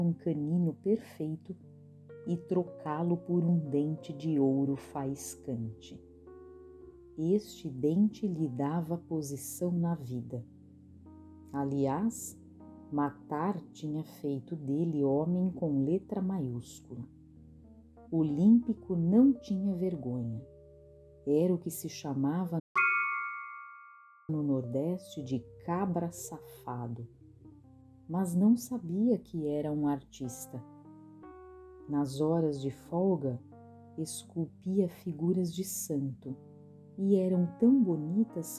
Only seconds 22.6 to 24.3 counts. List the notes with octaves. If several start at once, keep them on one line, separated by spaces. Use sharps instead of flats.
C#6 D6 F6 C7 C#7 D#7